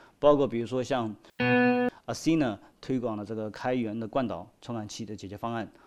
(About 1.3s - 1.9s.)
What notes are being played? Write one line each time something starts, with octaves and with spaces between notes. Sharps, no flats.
B2 B3